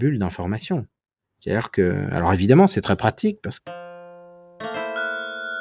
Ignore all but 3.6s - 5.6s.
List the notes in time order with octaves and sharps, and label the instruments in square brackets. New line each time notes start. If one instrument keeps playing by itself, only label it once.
[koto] F3
A3 A#3
E4 C5
[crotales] F6 F#6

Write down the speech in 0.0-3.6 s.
bulle d'information. C'est-à-dire que, alors évidemment, c'est très pratique parce